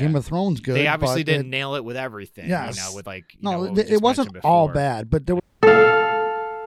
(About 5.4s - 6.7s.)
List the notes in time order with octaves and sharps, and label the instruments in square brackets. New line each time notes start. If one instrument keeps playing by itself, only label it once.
[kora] A4 F5